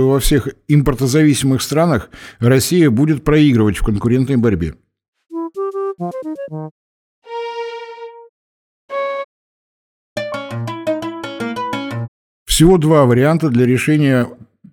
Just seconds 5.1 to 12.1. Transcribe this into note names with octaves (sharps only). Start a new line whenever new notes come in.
E4
G4
G4
F3
C5
D#4
C#5
D#3
A#4
C#5
D5
C#4
A#2
E4
D#4
E4
C#4
A#3
B4
C#4
A#2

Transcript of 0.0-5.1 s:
во всех импортозависимых странах, Россия будет проигрывать в конкурентной борьбе.